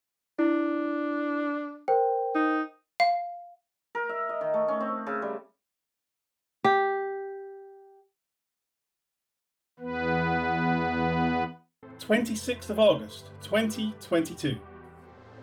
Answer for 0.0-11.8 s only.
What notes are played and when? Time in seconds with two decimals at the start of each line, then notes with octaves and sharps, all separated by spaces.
0.39 D4 E4
1.88 A#4 C5 G5
2.35 D#4
3.00 F5
3.95 A#4
4.09 E5
4.29 D#5
4.41 D#3
4.54 A3
4.68 C#4
4.80 C4
5.06 C#3
5.22 G3
6.64 G4
9.80 E2 B3 B4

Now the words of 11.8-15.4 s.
26th of August, 2022.